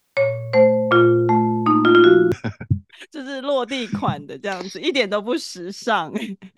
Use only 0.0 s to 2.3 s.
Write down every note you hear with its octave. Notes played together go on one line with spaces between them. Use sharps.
A#2 C#5
A3 C5
A#2 F4
A3
A#3 D#4
F4
F4
F3 F#4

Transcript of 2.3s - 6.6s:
就是落地款的这样子，一点都不时尚。